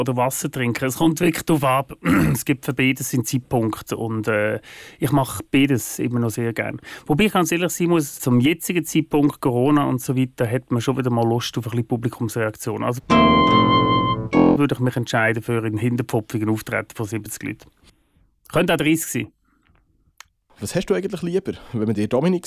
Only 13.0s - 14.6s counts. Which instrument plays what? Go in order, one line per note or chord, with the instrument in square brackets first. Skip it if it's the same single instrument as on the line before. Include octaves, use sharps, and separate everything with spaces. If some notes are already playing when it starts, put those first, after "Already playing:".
[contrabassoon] F1 [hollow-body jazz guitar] D#2 A#3 E5 [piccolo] C6
[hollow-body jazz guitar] B1 A2
[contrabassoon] F1 [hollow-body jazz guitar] C#5